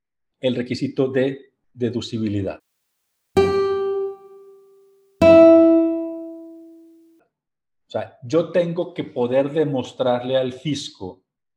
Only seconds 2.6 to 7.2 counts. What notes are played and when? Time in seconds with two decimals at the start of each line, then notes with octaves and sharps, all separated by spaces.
3.37 G4
5.22 E4